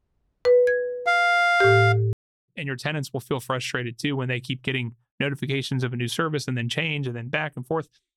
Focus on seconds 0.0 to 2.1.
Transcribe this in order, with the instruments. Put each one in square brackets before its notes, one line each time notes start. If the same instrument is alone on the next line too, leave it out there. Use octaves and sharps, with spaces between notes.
[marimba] B4
G#6
[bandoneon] F5
[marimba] A2 G4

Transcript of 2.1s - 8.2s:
And your tenants will feel frustrated too when they keep getting notifications of a new service and then change and then back and forth.